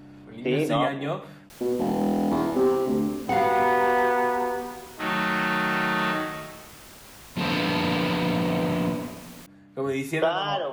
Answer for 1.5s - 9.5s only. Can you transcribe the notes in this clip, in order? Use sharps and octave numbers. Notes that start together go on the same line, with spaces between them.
B2
E1
E2
C3
D2
B3 F#4 G4 F5 F#5 A#5
D#3 F#3 A3 D#4
F3 A#3 B3 D4 A4 C5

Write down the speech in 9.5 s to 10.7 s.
como diciendo, Claro.